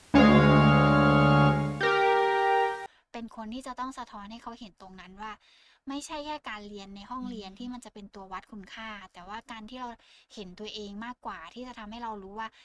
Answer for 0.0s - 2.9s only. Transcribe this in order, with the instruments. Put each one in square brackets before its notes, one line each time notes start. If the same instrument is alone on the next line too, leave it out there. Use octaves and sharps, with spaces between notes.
[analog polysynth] D2 G#3 C#5 F5
G4 A#4